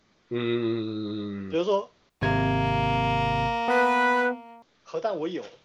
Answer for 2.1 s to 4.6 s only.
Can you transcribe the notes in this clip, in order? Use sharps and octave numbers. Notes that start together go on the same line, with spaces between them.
G#1 C3 A#3 G#6
B3 B4